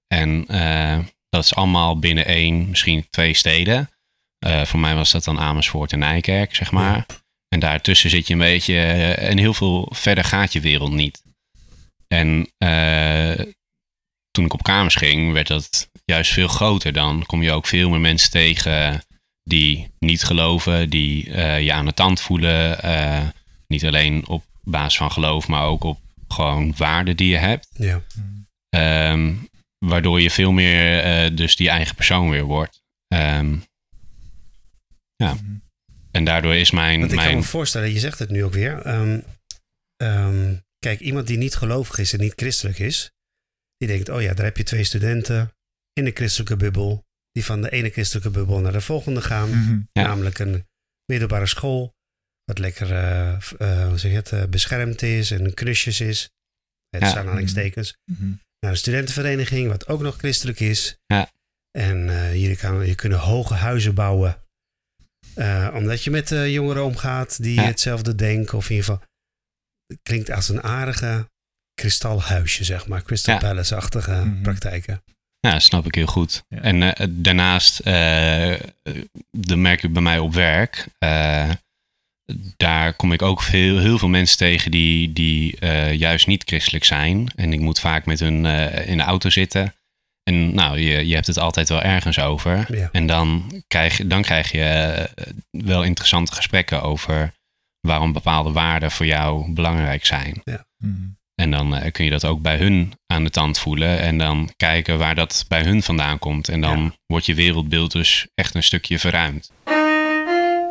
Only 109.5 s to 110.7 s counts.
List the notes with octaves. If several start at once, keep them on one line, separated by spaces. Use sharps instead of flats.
D#4
F4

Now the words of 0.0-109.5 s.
En dat is allemaal binnen één, misschien twee steden. Eh, voor mij was dat dan Amersfoort en Nijkerk, zeg maar. En daartussen zit je een beetje, eh, en heel veel verder gaat je wereld niet. En eh, toen ik op kamers ging, werd dat juist veel groter. Dan kom je ook veel meer mensen tegen die niet geloven, die je aan de tand voelen. niet alleen op basis van geloof, maar ook op gewoon waarden die je hebt. Ja. Ehm, waardoor je veel meer eh, dus die eigen persoon weer wordt. Ehm, ja. En daardoor is mijn... Want ik kan me voorstellen, je zegt het nu ook weer. ehm, ehm, kijk, iemand die niet gelovig is en niet christelijk is, die denkt, oh ja, daar heb je twee studenten in een christelijke bubbel. die van de ene christelijke bubbel naar de volgende gaan. Mhm. Ja. Namelijk een middelbare school, wat lekker eh, eh, hoe zeg je het, beschermd is en knusjes is. Het Ja. zijn aanhalingstekens. Mhm. Naar een studentenvereniging, wat ook nog christelijk is. Ja. En eh, hier kan je kunnen hoge huizen bouwen. Eh, omdat je met eh, jongeren omgaat die Ja. hetzelfde denken. Of in ieder geval, het klinkt als een aardige kristalhuisje, zeg maar. Crystal Ja. Palace-achtige Mhm. praktijken. Ja, snap ik heel goed. Ja. En eh, daarnaast, eh dat merk ik bij mij op werk. Daar kom ik ook veel, heel veel mensen tegen die, die eh, juist niet christelijk zijn. En ik moet vaak met hun eh, in de auto zitten. En nou, je, je hebt het altijd wel ergens over. Ja. En dan krijg, je- dan krijg je eh, wel interessante gesprekken over waarom bepaalde waarden voor jou belangrijk zijn. Mhm. En dan kun je dat ook bij hun aan de tand voelen. En dan kijken waar dat bij hun vandaan komt. En dan wordt je wereldbeeld dus echt een stukje verruimd.